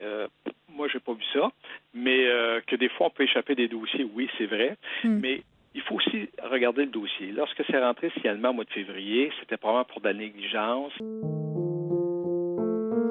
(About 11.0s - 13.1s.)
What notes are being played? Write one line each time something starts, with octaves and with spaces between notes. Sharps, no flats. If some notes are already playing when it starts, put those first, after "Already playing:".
Already playing: A3
D#3
F3
F3
F3
A3
A#3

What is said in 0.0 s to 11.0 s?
euh, moi, j'ai pas vu ça. Mais euh, que des fois, on peut échapper des dossiers, oui, c'est vrai. Hmm. Mais il faut aussi regarder le dossier. Lorsque c'est rentré finalement au mois de février, c'était probablement pour de la négligence.